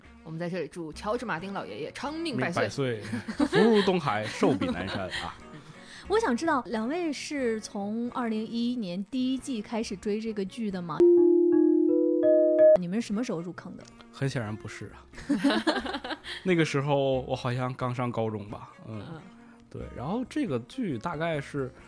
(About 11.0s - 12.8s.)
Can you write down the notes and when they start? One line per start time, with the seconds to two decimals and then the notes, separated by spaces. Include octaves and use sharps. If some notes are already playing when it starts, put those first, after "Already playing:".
Already playing: F4
11.17 D#4
11.52 D#4
11.89 B4
12.23 D#5
12.59 D#5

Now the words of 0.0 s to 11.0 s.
我们在这里祝乔治·马丁老爷爷长命百岁，福如东海，寿比南山啊。我想知道两位是从二零一一年第一季开始追这个剧的吗？